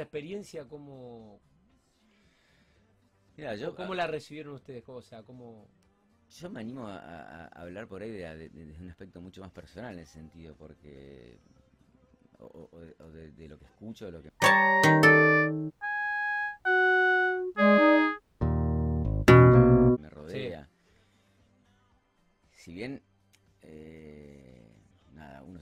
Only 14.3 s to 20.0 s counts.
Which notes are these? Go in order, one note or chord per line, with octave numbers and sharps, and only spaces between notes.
G3 C#5 A5 A#5
D#3
A4 D5
G#5
F#4 F#5
G#3 G#4 D5
D#4
D#2 A#2
G#1
A1 E2 B2 C#4
A#1 C3 A#3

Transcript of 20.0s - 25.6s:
me rodea. Si bien. eh, nada, uno